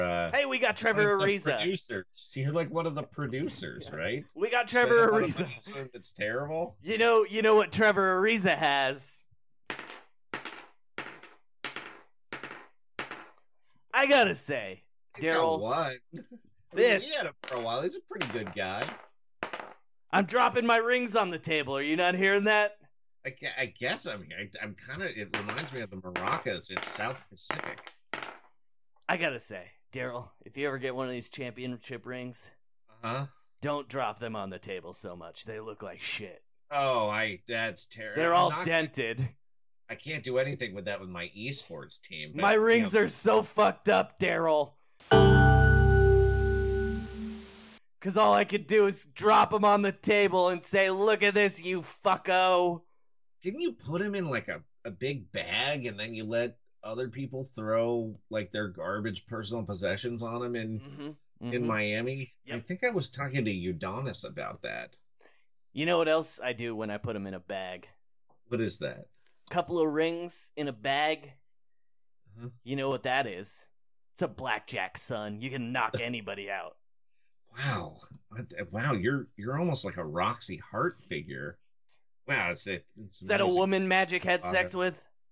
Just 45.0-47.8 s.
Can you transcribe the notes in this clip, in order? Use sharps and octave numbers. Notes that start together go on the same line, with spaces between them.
C2 G2 A3 G4 F#6